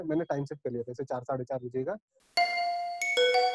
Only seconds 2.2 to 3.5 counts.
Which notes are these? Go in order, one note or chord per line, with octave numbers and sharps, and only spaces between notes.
F5
C#7
B4
F#5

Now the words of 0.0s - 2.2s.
मैंने टाइम सेट कर लिया था चार साढ़े चार बजे का।